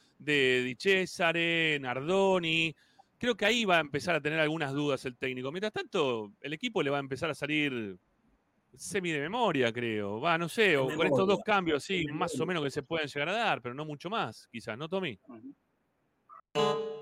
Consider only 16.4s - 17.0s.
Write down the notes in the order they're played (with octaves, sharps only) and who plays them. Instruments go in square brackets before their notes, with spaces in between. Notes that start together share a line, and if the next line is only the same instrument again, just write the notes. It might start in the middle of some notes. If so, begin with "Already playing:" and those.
[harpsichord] D3 G#3